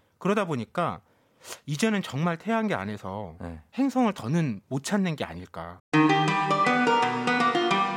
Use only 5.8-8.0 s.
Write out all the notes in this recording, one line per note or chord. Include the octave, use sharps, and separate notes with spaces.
D#3
G4
G3
D5
B3
A#4
B2
B3
A#3
F4
G3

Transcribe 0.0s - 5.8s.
그러다 보니까 이제는 정말 태양계 안에서 네. 행성을 더는 못 찾는 게 아닐까.